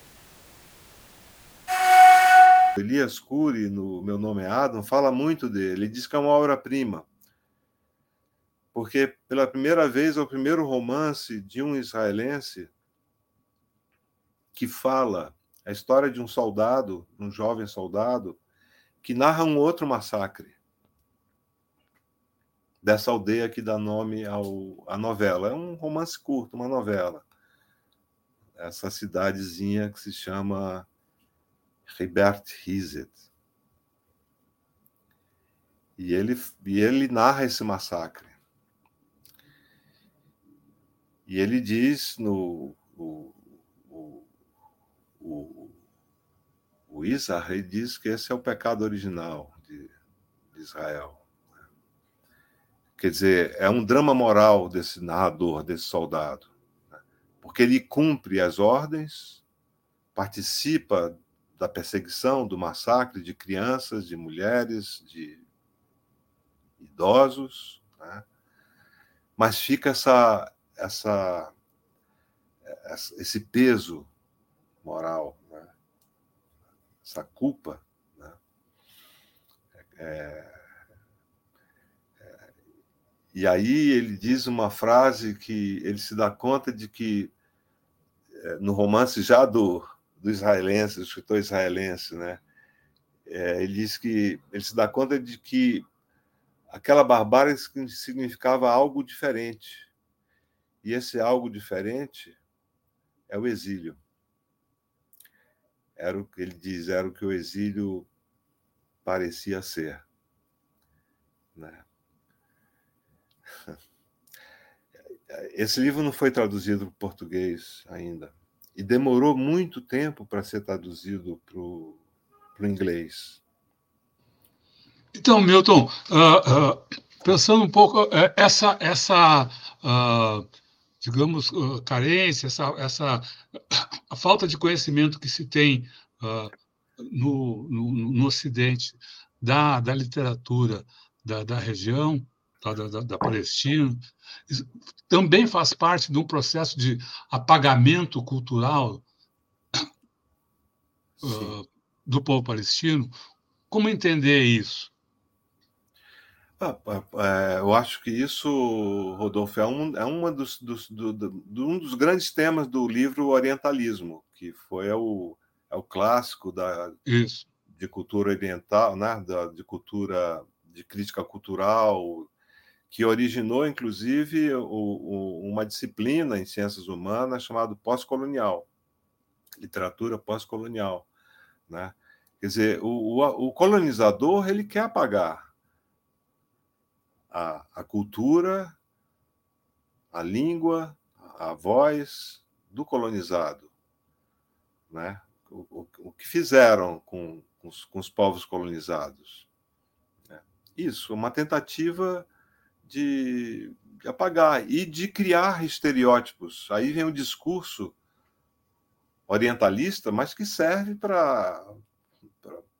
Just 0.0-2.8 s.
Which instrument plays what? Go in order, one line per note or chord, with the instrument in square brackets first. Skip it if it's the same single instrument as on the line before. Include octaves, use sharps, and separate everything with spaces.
[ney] F#5